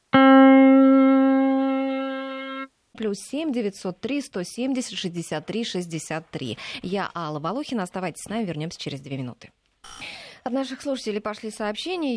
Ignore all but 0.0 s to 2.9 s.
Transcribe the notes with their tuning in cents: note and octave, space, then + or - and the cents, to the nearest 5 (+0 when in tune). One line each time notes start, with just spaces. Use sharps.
C4 +40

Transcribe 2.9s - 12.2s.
плюс 7 903 170 63 63. Я Алла Волохина. Оставайтесь с нами, вернемся через две минуты. От наших слушателей пошли сообщения,